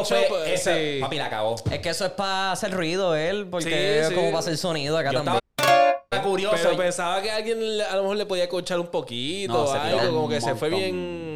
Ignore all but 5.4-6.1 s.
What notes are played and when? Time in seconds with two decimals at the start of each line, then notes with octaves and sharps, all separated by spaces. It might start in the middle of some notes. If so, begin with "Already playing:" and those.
5.59 D4
5.63 C#5
5.68 F4